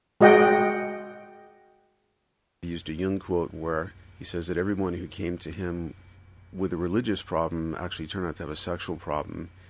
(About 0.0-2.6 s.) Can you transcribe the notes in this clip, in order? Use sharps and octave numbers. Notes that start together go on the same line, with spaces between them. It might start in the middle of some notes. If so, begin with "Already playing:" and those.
G#3 F#4 D#5 F#5 G5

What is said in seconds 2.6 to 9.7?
used a Jung quote where he says that everyone who came to him with a religious problem actually turned out to have a sexual problem,